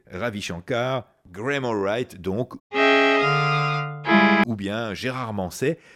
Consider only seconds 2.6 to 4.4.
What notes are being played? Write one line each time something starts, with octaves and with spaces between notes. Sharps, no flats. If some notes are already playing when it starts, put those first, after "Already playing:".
C#4 G#4 D#5 E5 G5
D3 F5 D#6
G3 G#3 E4 F4 G#4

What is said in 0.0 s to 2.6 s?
Ravi Shankar, Graham Wright donc,